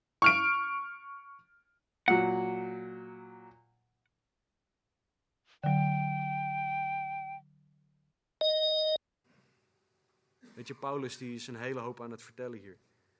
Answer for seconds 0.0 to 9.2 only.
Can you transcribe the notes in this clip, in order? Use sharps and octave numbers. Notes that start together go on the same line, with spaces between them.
C#6 F6 D7
A#2 F#3 F#5
D3 F#3 G5
D#5